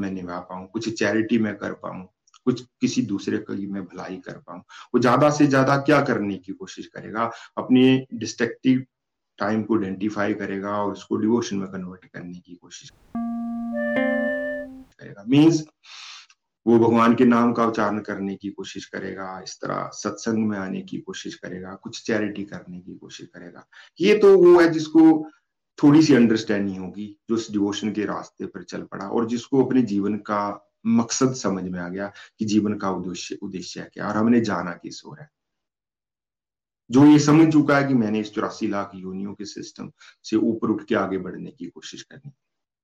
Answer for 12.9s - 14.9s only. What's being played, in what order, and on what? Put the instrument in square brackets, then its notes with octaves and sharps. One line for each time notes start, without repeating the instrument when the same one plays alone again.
[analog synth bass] A#3
[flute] D5
[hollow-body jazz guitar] C4